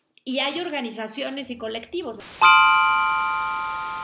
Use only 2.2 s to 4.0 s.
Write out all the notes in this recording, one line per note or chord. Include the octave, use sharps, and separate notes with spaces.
A5 C6 D#6 F6 D7 F#7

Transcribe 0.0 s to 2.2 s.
Y hay organizaciones y colectivos.